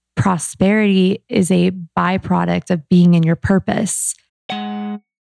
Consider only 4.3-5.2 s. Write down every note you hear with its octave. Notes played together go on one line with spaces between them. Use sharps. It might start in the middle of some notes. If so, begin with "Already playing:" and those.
G#3 F#5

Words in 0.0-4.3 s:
prosperity is a byproduct of being in your purpose.